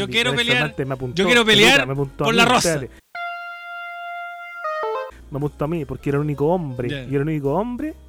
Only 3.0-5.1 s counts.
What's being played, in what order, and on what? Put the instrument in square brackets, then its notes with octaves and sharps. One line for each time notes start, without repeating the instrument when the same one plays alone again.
[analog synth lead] F5
D#5
A4
C5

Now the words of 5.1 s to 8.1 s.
me apuntó a mí porque era el único hombre. Ya. Y era el único hombre